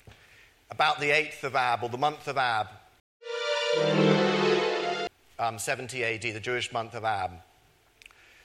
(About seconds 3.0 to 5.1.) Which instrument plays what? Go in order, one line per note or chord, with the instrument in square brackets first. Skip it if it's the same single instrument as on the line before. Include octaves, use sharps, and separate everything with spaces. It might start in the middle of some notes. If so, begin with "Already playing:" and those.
[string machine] A#4 B4 D5 D6 F6
D#3 G3 E4 F#4 A4 C5
F4 F#4 G#4 A4 B4 D#5
F5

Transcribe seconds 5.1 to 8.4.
um, 70 AD, the Jewish month of Ab,